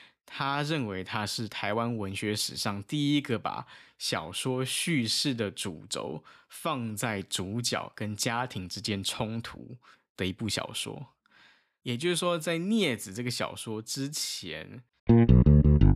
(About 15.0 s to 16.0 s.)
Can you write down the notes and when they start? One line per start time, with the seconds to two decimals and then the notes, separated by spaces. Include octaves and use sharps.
15.09 A#2
15.29 B1
15.46 D2
15.64 D2
15.81 G1